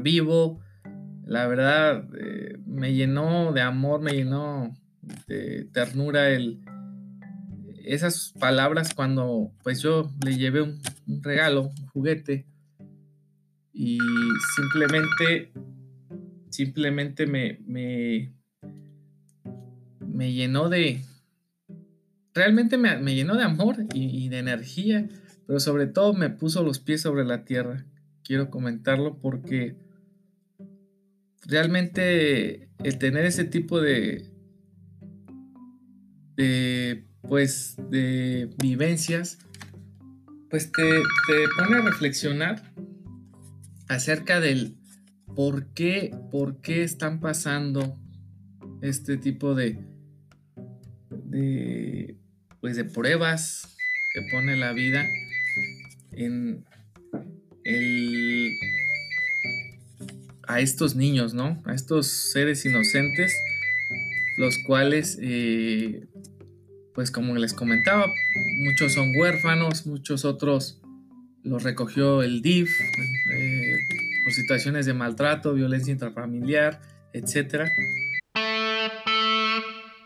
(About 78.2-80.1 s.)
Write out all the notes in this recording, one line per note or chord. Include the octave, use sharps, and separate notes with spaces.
A3
A3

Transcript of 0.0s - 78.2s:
vivo. La verdad, eh, me llenó de amor, me llenó de ternura el, esas palabras cuando pues yo le llevé un, regalo, un juguete y simplemente simplemente me, me, me llenó de realmente me, llenó de amor y, de energía, pero sobre todo me puso los pies sobre la tierra. Quiero comentarlo porque realmente el tener ese tipo de pues de vivencias, pues te, pone a reflexionar acerca del por qué, por qué están pasando este tipo de, de, pues de pruebas que pone la vida en el, a estos niños, ¿no? A estos seres inocentes, los cuales eh, pues como les comentaba, muchos son huérfanos, muchos otros los recogió el DIF eh, por situaciones de maltrato, violencia intrafamiliar, etc.